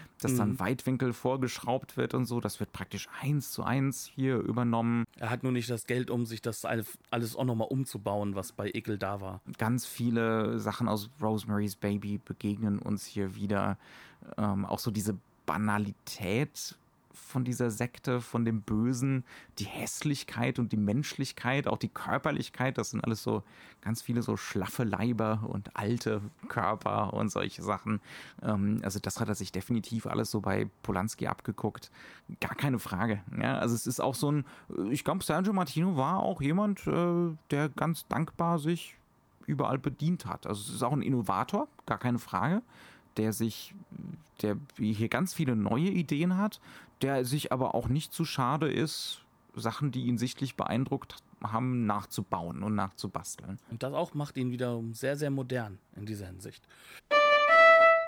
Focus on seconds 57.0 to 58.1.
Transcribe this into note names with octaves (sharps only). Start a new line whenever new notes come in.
D5
E5